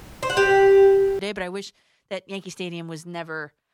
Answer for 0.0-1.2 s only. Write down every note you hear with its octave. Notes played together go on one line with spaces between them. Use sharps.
C5
F#5
G4